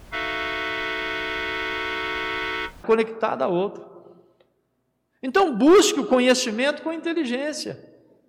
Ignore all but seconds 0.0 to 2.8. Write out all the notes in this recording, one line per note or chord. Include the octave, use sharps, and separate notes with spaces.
D#4 F#4 A4 B4 E5 F5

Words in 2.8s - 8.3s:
conectada à outra. Então busque o conhecimento com inteligência.